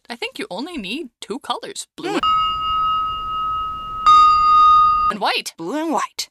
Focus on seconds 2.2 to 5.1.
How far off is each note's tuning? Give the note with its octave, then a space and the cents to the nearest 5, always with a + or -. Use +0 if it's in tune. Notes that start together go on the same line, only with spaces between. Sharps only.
D#6 +40
D#6 -10